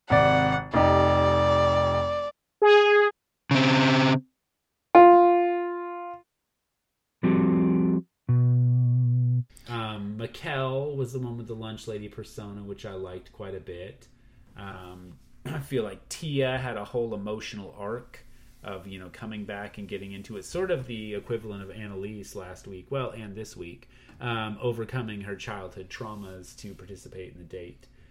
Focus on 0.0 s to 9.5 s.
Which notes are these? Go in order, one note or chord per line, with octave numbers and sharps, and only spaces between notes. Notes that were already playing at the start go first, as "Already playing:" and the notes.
G#1 C3 D5 F#5
F1 D#4 G4 D5
G#4
C#3 C4
F4
F3 G3 C4 F#4 G4 A4
B2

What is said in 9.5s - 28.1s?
Um, Maquel was the one with the lunch lady persona, which I liked quite a bit. Um, I feel like Tia had a whole emotional arc of you know coming back and getting into it, sort of the equivalent of Annaliese last week, well, and this week, um, overcoming her childhood traumas to participate in the date.